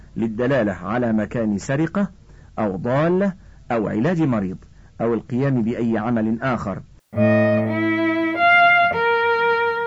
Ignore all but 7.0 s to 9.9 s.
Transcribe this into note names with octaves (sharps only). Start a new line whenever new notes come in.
A2 D#5
E4
F5
A#4